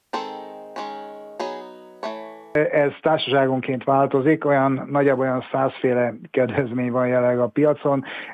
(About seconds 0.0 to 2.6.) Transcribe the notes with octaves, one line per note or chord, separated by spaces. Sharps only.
D#3 G#3 C4 D#4 A4
D#3 G#3 C#4
F#3 B3 D#4 G#4
E3 A3 C#5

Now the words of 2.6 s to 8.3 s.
ez társaságonként változik, olyan nagyjából olyan százféle kedvezmény van jelenleg a piacon,